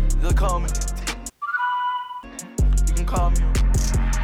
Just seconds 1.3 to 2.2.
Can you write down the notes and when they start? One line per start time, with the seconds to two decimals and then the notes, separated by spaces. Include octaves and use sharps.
1.42 D6
1.47 F6
1.53 F#6
1.58 B5